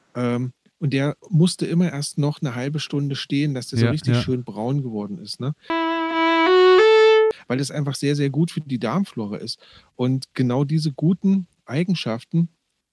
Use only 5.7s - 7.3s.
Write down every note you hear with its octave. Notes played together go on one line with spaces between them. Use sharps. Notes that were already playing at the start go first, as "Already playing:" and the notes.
Already playing: E4
E4
F#4
A4